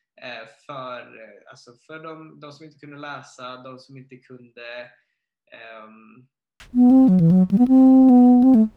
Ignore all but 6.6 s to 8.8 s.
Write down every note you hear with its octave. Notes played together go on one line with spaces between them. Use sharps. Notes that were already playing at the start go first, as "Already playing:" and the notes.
B3
C4
F#3
E3
F#3
G3
B3
C4
B3
C4
A3